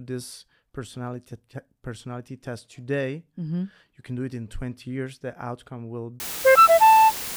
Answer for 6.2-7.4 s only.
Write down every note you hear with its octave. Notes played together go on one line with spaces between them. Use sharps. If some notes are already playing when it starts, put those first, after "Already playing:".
C5
E6
E5
A5